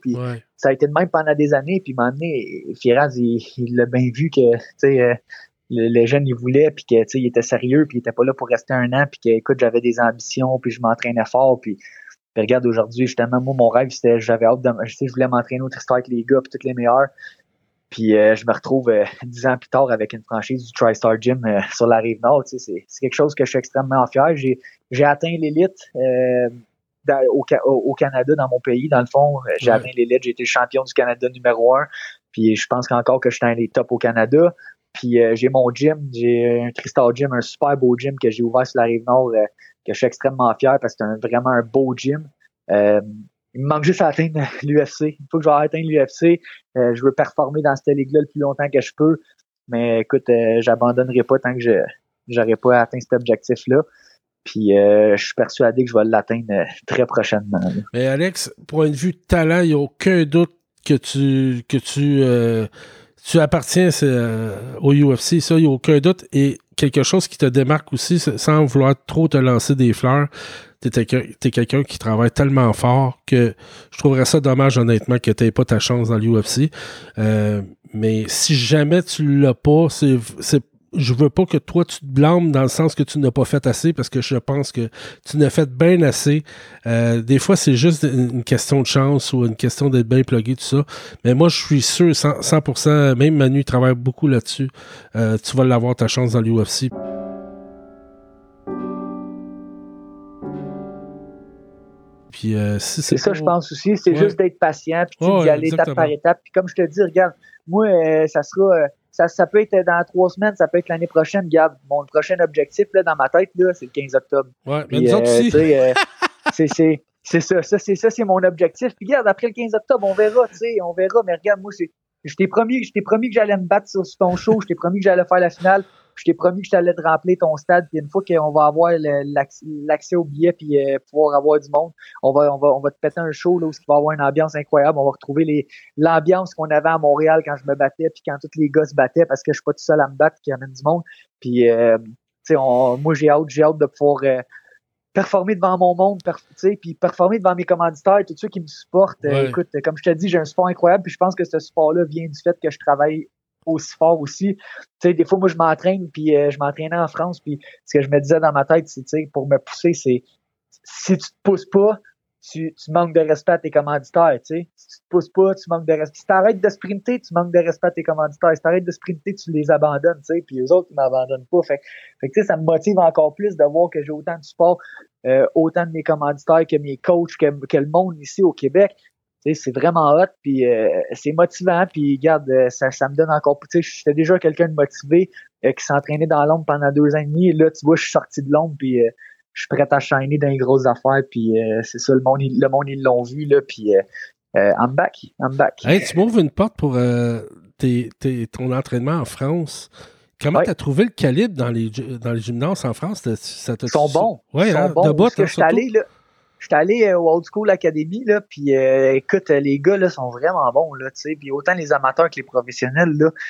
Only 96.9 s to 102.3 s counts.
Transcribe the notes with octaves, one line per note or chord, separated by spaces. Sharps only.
G3 C#4 F#4 C#5 E5
F#3 B3 D4 G4
D3 G3 C#4 F#4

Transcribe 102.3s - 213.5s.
Puis euh, si c'est ça, je pense aussi. C'est juste d'être patient puis d'y aller étape par étape. Puis comme je te dis, regarde, moi, ça sera ça, ça peut être dans trois semaines, ça peut être l'année prochaine. Regarde, mon prochain objectif là, dans ma tête, là, c'est le 15 octobre. Ouais, mais nous autres aussi. c'est, c'est, c'est ça, ça, c'est ça, c'est mon objectif. Puis regarde, après le 15 octobre, on verra, tu sais, on verra. Mais regarde, moi, c'est, je t'ai promis, je promis que j'allais me battre sur, ton show, je t'ai promis que j'allais faire la finale, je t'ai promis que j'allais te remplir ton stade. Puis une fois qu'on va avoir l'accès au billet puis euh, pouvoir avoir du monde, on va, on va, on va te péter un show là où il va avoir une ambiance incroyable. On va retrouver les, l'ambiance qu'on avait à Montréal quand je me battais puis quand tous les gars se battaient parce que je suis pas tout seul à me battre y amène du monde. Puis, euh, tu sais, moi j'ai hâte, j'ai hâte de pouvoir euh, performer devant mon monde, puis performer devant mes commanditaires, tous ceux qui me supportent. Euh, écoute, comme je te dis, j'ai un support incroyable, puis je pense que ce support-là vient du fait que je travaille aussi fort aussi. Tu sais, des fois, moi, je m'entraîne, puis euh, je m'entraînais en France, puis ce que je me disais dans ma tête, c'est, pour me pousser, c'est si tu te pousses pas, tu, tu, manques de respect à tes commanditaires, tu sais. Si tu te pousses pas, tu manques de respect. Si t'arrêtes de sprinter, tu manques de respect à tes commanditaires. Si t'arrêtes de sprinter, tu les abandonnes, tu sais. Puis les autres, ils m'abandonnent pas. Fait, fait sais, ça me motive encore plus de voir que j'ai autant de support, euh, autant de mes commanditaires que mes coachs, que, que le monde ici au Québec. C'est vraiment hot, puis euh, c'est motivant, puis regarde, euh, ça, ça me donne encore plus. J'étais déjà quelqu'un de motivé qui s'entraînait dans l'ombre pendant deux ans et demi, et là, tu vois, je suis sorti de l'ombre, puis je suis prêt à shiner dans les grosses affaires, puis euh, c'est ça, le monde, le monde, ils l'ont vu, là, puis euh, euh, I'm back, I'm back. Hey, tu m'ouvres une porte pour tes, tes, ton entraînement en France. Comment tu as trouvé le calibre dans les, dans les gymnases en France? Ça Ils sont bons. Oui, Ils sont hein, bons. de bout, je suis allé, là, je suis allé au Old School Academy, là, puis euh, écoute, les gars là, sont vraiment bons, là, tu sais, puis autant les amateurs que les professionnels, là,